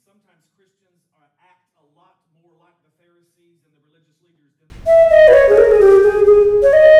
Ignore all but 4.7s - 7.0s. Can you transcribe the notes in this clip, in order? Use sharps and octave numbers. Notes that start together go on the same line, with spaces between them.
E5
D#5
B4
C#5
G#4
A#4
G#4
G4
G#4
G#4
C#5
D#5